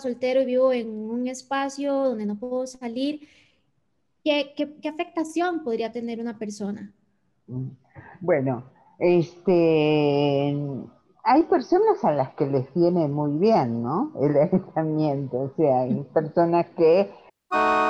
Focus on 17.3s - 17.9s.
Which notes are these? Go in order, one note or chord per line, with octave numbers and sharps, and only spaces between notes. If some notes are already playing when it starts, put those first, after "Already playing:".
A3 D#4 F#4 D#6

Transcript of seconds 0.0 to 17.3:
soltero y vivo en un espacio donde no puedo salir, ¿qué, afectación podría tener una persona? Bueno, este hay personas a las que les viene muy bien, ¿no? El aislamiento, o sea, hay personas que